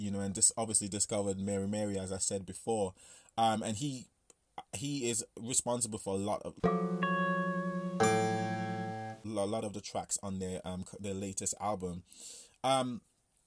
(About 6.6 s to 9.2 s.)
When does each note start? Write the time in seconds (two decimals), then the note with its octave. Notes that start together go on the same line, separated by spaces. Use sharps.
6.64 F3 F#3 A4 F5 D6
7.03 C#5
8.00 A2 A4 D6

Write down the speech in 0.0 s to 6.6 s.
you know and just obviously discovered Mary Mary as I said before, um and he he is responsible for a lot of a